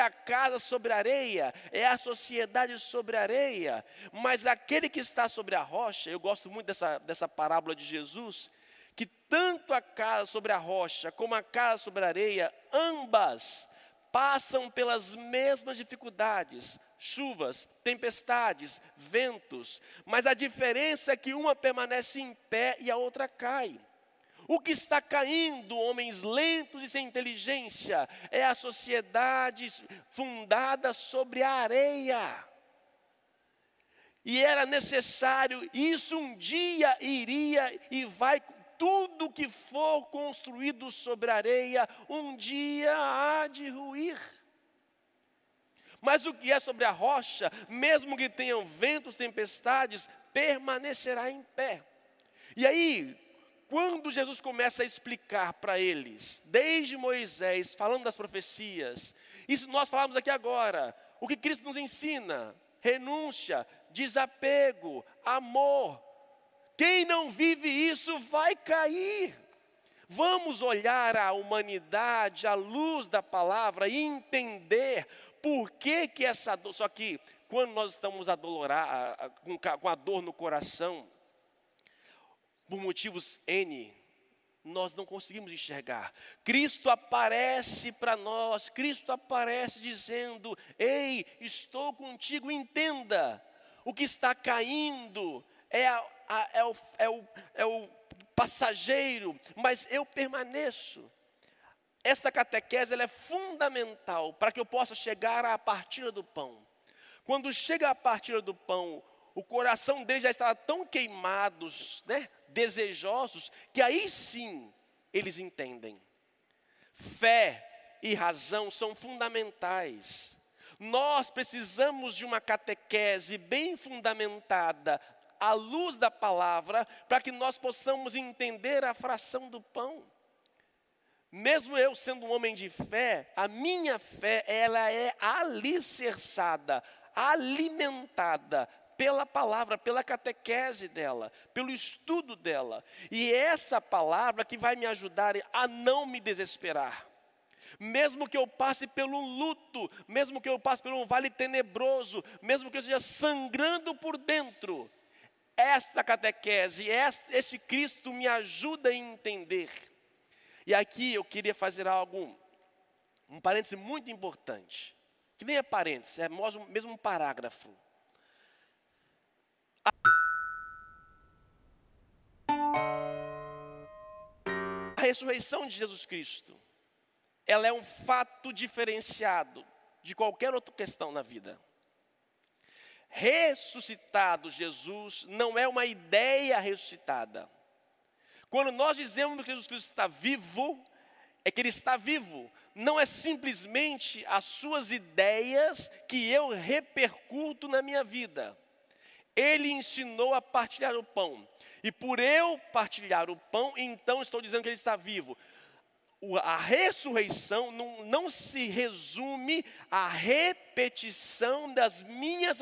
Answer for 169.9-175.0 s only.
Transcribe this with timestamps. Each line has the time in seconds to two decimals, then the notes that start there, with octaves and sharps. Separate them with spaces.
170.05 E6 F#6
172.49 D4 A5
172.74 D3 D#5 F#5 C6
174.46 F#2 G4 A#6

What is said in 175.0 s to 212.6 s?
ressurreição de Jesus Cristo, ela é um fato diferenciado de qualquer outra questão na vida. Ressuscitado Jesus não é uma ideia ressuscitada. Quando nós dizemos que Jesus Cristo está vivo, é que Ele está vivo. Não é simplesmente as suas ideias que eu repercuto na minha vida. Ele ensinou a partilhar o pão. E por eu partilhar o pão, então estou dizendo que Ele está vivo. A ressurreição não, não se resume à repetição das minhas